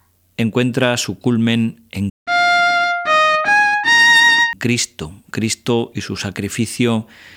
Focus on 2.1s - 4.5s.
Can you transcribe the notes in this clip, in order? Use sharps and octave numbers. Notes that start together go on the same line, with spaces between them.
F5
D#5
G#5
A#5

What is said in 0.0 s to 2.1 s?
encuentra su culmen en